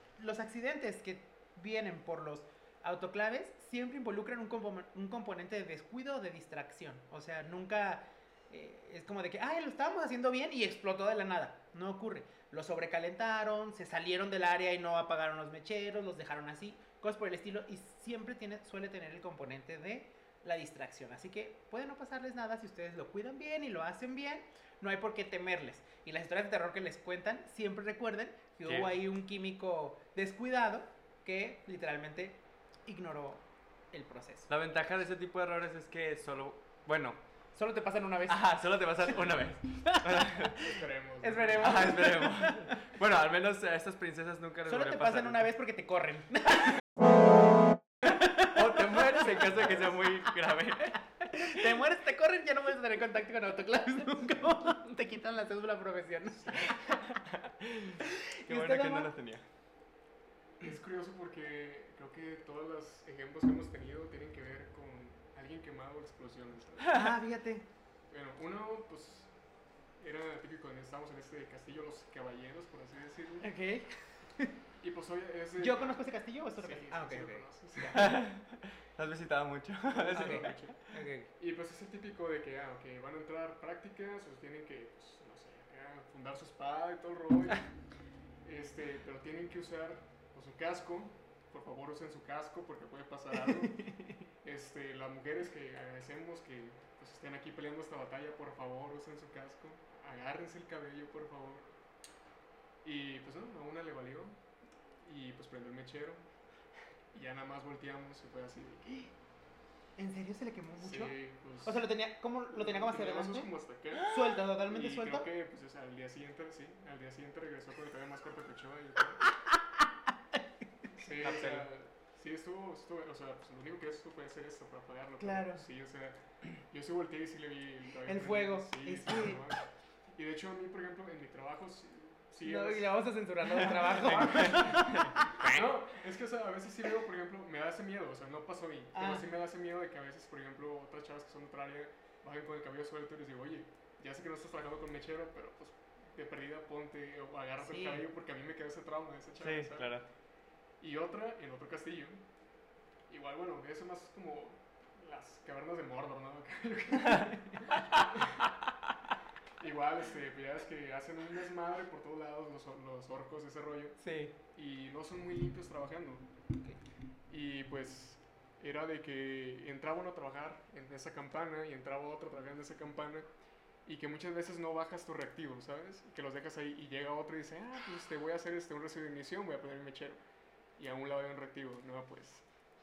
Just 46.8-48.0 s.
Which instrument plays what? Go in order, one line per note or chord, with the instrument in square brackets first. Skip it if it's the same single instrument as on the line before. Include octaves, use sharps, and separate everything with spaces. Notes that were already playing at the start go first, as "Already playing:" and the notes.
[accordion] F3 G#3 A3 B3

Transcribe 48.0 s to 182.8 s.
O te mueres en caso de que sea muy grave. te mueres, te corren, ya no puedes tener contacto con autoclaves nunca. te quitan la cédula profesional. Qué ¿Y bueno que no las tenía. Es curioso porque creo que todos los ejemplos que hemos tenido tienen que ver con alguien quemado o explosiones. Ah, fíjate. Bueno, uno, pues, era típico cuando estábamos en este castillo, los caballeros, por así decirlo. Ok. Y pues hoy es. de- ¿Yo conozco ese castillo o es otro sí, castillo? Ah, ok, sí lo. Has visitado mucho. Ah, Eso ok. lo- Ok. Y pues es el típico de que, ah, ok, van a entrar prácticas, o tienen que, pues, no sé, fundar su espada y todo el rollo. este, pero tienen que usar pues, su casco. Por favor, usen su casco porque puede pasar algo. Este, las mujeres que agradecemos que pues, estén aquí peleando esta batalla, por favor, usen su casco. Agárrense el cabello, por favor. Y pues no, a una le valió. Y pues prendió el mechero. Y ya nada más volteamos y fue así. de que, ¿En serio se le quemó mucho? Sí, pues, O sea, lo tenía, ¿cómo lo tenía como hacia adelante? como hasta acá. Suelta, totalmente Y suelto. creo que pues, o sea, al día siguiente, sí, al día siguiente regresó con el cabello más corto que Ochoa. y todo. Sí, o sea, Sí, estuvo, estuvo, o sea, pues lo único que esto puede hacer esto para apagarlo. pero Claro. Sí, o sea, yo sí volteé y sí le vi el cabello. El fuego, Sí, es sí, no. Y de hecho, a mí, por ejemplo, en mi trabajo, sí. sí No, es- y le vamos a censurarlo del trabajo. No, es que o sea, a veces sí veo, por ejemplo, me da ese miedo, o sea, no pasó a mí, Ah. pero sí me da ese miedo de que a veces, por ejemplo, otras chavas que son de otra área bajen con el cabello suelto y les digo, oye, ya sé que no estás trabajando con mechero, pero pues de perdida ponte o agárrate Sí. el cabello porque a mí me queda ese trauma de esa chava, Sí, ¿sabes? claro. Y otra en otro castillo, igual, bueno, eso más como las cavernas de Mordor, ¿no? igual, este, pues ya ves que hacen un desmadre por todos lados los, los orcos, ese rollo Sí. y no son muy limpios trabajando. Y pues era de que entraba uno a trabajar en esa campana y entraba otro trabajando en esa campana y que muchas veces no bajas tu reactivo, ¿sabes? Que los dejas ahí y llega otro y dice, ah, pues te voy a hacer este, un recibo de ignición, voy a poner mi mechero. Y a un lado hay un reactivo, no, pues